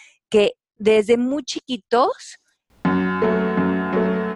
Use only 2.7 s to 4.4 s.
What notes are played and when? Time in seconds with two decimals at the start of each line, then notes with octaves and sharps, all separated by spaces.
2.85 F#2
3.22 F#3 A3
3.57 F#2
3.93 F#3 A3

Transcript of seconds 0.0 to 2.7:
que desde muy chiquitos